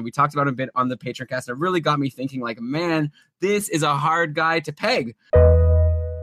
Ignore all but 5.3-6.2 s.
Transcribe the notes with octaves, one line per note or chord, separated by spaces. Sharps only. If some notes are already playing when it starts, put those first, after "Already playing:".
E2 B4 D#5